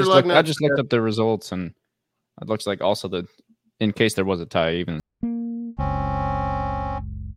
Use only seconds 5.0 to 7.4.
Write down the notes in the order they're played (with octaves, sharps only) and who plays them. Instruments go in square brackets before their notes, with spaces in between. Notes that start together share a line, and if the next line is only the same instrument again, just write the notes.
[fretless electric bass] A#3
[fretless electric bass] F#1 C#2 [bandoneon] C4 C#4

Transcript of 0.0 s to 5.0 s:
just looked, i just looked up the results and it looks like also the in case there was a tie even the